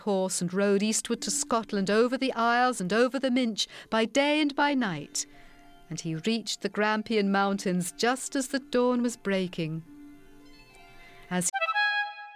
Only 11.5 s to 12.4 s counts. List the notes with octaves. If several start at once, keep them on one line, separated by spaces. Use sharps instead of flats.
G5
E5
E6
G#5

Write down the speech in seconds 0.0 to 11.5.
horse and rode eastward to Scotland over the Isles and over the Minch by day and by night, and he reached the Grampian Mountains just as the dawn was breaking. As